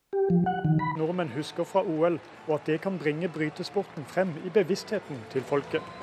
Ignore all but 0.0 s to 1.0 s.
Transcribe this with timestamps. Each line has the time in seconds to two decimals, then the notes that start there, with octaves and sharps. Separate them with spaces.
0.13 G4
0.30 F3
0.46 F#5
0.65 D#3
0.79 B5